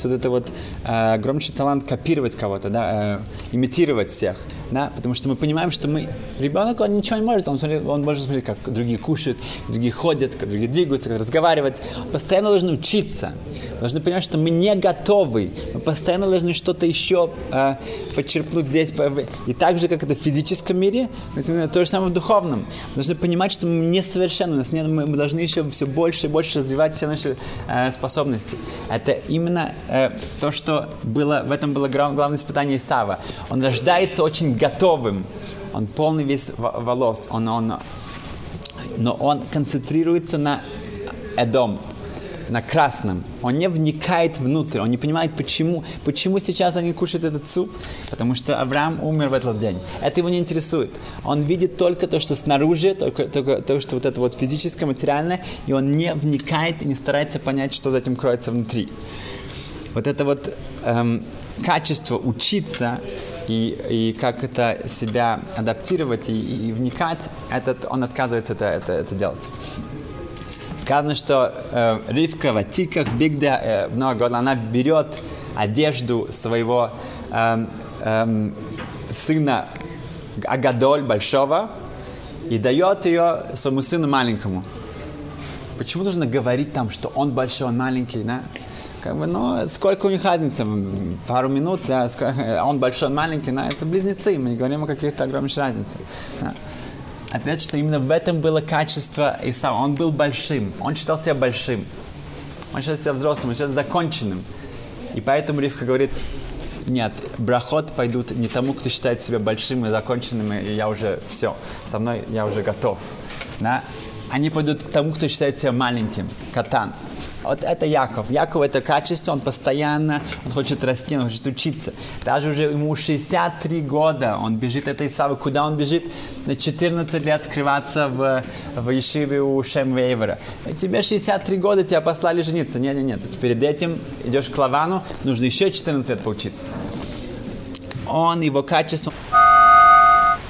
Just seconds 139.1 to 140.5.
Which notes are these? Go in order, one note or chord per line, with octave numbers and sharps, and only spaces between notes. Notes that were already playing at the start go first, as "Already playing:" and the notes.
F5 F#5 D#6 F#6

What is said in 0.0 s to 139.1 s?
вот это вот э, громче талант копировать кого-то, да, э, имитировать всех, да, потому что мы понимаем, что мы ребенок он ничего не может, он, смотрит, он может смотреть, как другие кушают, другие ходят, как другие двигаются, как разговаривать. Постоянно должен учиться, должны понимать, что мы не готовы, мы постоянно должны что-то еще э, подчерпнуть здесь, и так же, как это в физическом мире, то же самое в духовном. Мы должны понимать, что мы несовершенны, у нас нет, мы, мы должны еще все больше и больше развивать все наши э, способности способности. Это именно э, то, что было, в этом было главное испытание Исава. Он рождается очень готовым. Он полный весь волос. Он, он, но он концентрируется на Эдом, на красном. Он не вникает внутрь, он не понимает, почему, почему сейчас они кушают этот суп, потому что Авраам умер в этот день. Это его не интересует. Он видит только то, что снаружи, только, только то, что вот это вот физическое, материальное, и он не вникает и не старается понять, что за этим кроется внутри. Вот это вот эм, качество учиться и, и как это себя адаптировать и, и вникать, этот, он отказывается это, это, это делать. Сказано, что э, Ривка в Атиках, Бигда, э, много год, она берет одежду своего э, э, сына Агадоль, большого, и дает ее своему сыну маленькому. Почему нужно говорить там, что он большой, он маленький, да? Как бы, ну, сколько у них разницы? Пару минут, да, он большой, он маленький, да? это близнецы, мы не говорим о каких-то огромных разницах. Да? Ответ, что именно в этом было качество Исава. Он был большим, он считал себя большим. Он считал себя взрослым, он считал себя законченным. И поэтому Ривка говорит, нет, брахот пойдут не тому, кто считает себя большим и законченным, и я уже все, со мной я уже готов. Да? Они пойдут к тому, кто считает себя маленьким, катан. Вот это Яков. Яков это качество, он постоянно, он хочет расти, он хочет учиться. Даже уже ему 63 года, он бежит этой Исавы. Куда он бежит? На 14 лет скрываться в, в Ешиве у Шем Вейвера. Тебе 63 года, тебя послали жениться. Нет, нет, нет. Перед этим идешь к Лавану, нужно еще 14 лет поучиться он, его качество,